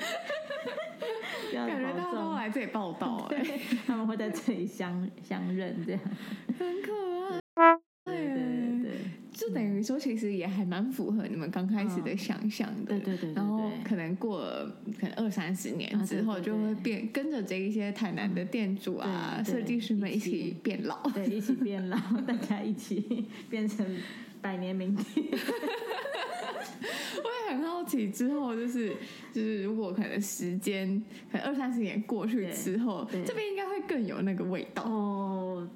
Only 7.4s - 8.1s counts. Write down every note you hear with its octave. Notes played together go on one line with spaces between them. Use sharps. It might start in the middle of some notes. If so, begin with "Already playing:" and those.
E4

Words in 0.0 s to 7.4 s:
感觉大家都来这里报道， 哎，他们会在这里相相认，这样。很可爱。